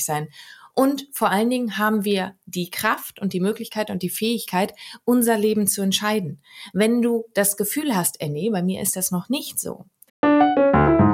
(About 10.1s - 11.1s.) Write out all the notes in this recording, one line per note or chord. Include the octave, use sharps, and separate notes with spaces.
D4
F#5
C#4
D2
E4
G#2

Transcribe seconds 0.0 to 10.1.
sein. Und vor allen Dingen haben wir die Kraft und die Möglichkeit und die Fähigkeit, unser Leben zu entscheiden. Wenn du das Gefühl hast, äh nee, bei mir ist das noch nicht so,